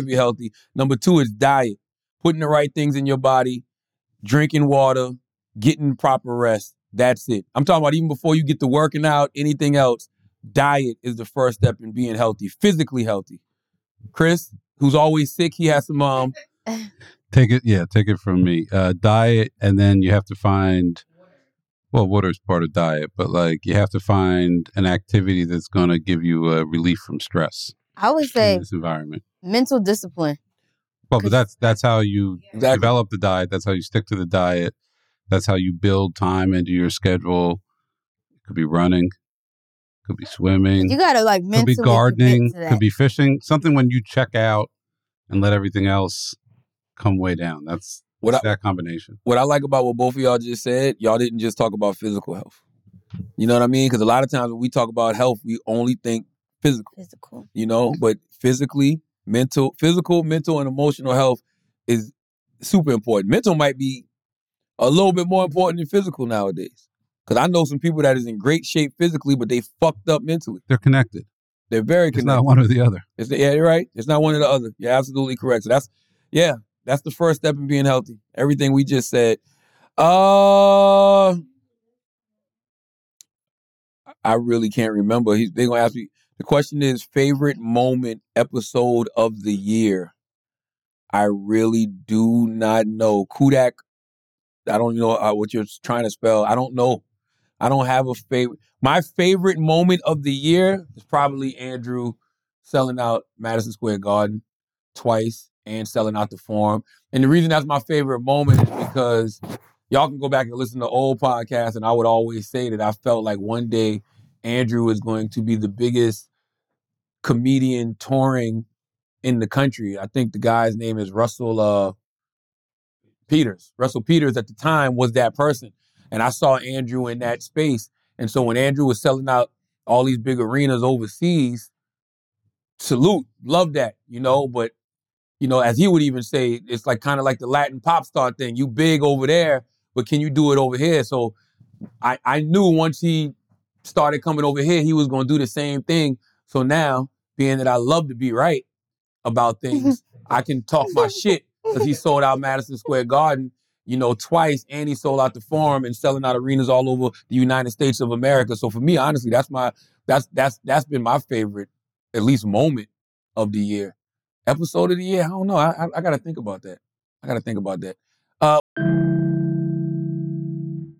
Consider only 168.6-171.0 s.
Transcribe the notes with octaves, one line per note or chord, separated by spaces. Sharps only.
D3 F3 G#3 E4 G6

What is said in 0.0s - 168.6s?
to be healthy. Number two is diet, putting the right things in your body, drinking water, getting proper rest. That's it. I'm talking about even before you get to working out, anything else, diet is the first step in being healthy, physically healthy. Chris, who's always sick, he has some um Take it, yeah, take it from me. Uh, diet, and then you have to find. Well, water is part of diet, but like you have to find an activity that's going to give you a relief from stress I would in say this environment. mental discipline. Well, but that's that's how you develop the diet. That's how you stick to the diet. That's how you build time into your schedule. It could be running, could be swimming. You gotta like could be gardening, commit to that. could be fishing. Something when you check out and let everything else come way down. That's What I- that combination. what I like about what both of y'all just said, y'all didn't just talk about physical health. You know what I mean? Because a lot of times when we talk about health, we only think physical. Physical. You know, but physically, mental, physical, mental, and emotional health is super important. Mental might be a little bit more important than physical nowadays. Because I know some people that is in great shape physically, but they fucked up mentally. They're connected. They're very It's connected. not one or the other. It's yeah, you're right. It's not one or the other. You're absolutely correct. So that's yeah, that's the first step in being healthy. Everything we just said. Uh I really can't remember. He's they're gonna ask me. The question is favorite moment episode of the year. I really do not know. Kudak. I don't know uh, what you're trying to spell. I don't know. I don't have a favorite. My favorite moment of the year is probably Andrew selling out Madison Square Garden twice and selling out the Forum. And the reason that's my favorite moment is because y'all can go back and listen to old podcasts, and I would always say that I felt like one day Andrew was going to be the biggest comedian touring in the country. I think the guy's name is Russell uh, Peters. Russell Peters at the time was that person. And I saw Andrew in that space. And so when Andrew was selling out all these big arenas overseas, salute, love that, you know, but you know, as he would even say, it's like kind of like the Latin pop star thing. You big over there, but can you do it over here? So I, I knew once he started coming over here, he was going to do the same thing. So now, being that I love to be right about things, I can talk my shit because he sold out Madison Square Garden, you know, twice, and he sold out the Forum and selling out arenas all over the United States of America. So for me, honestly, that's my that's that's that's been my favorite, at least moment of the year. Episode of the year, I don't know. I I, I got to think about that. I got to think about that. Uh,